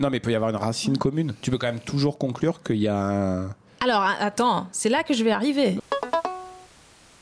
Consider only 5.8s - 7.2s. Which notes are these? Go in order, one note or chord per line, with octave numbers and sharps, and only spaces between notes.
C#5
B3
E4
F#4